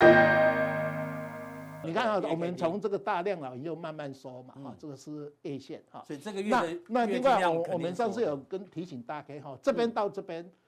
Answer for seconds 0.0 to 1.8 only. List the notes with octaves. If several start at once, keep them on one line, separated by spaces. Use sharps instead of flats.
G#1 A#3 D#5 G5 G6 A#6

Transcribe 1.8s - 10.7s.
你看啊，我们从这个大量了又慢慢收嘛哈。这个是 A 线哈。所以这个月那那另外我我们上次有跟提醒大家哈，这边到这边。